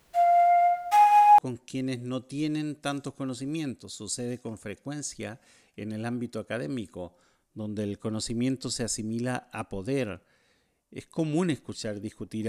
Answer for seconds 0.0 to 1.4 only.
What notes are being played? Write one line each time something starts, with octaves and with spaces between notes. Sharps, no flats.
F5
G#5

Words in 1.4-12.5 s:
con quienes no tienen tantos conocimientos. Sucede con frecuencia en el ámbito académico, donde el conocimiento se asimila a poder. Es común escuchar discutir